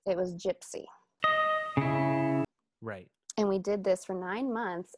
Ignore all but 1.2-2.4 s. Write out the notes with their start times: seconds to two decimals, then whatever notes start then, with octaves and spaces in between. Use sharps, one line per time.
1.24 D#5
1.77 C#3 E4